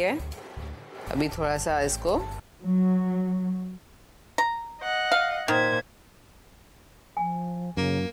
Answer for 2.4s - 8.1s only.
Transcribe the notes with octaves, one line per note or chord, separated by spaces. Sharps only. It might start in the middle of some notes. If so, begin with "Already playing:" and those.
F#3
A#5
D#5 F#5
F5
A#2 D#3 C5 G#6
F3 G#5
F#2 C#3 A#3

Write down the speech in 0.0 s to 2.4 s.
है। अभी थोड़ा सा इसको